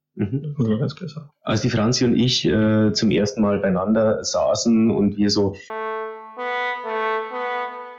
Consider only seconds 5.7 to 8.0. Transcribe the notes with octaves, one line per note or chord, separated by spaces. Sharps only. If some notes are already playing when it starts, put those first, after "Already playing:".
Already playing: A3
B3
A3
B3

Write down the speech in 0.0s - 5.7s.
Mhm. Muss man ganz klar sagen. Als die Franzi und ich äh, zum ersten Mal beieinander saßen und wir so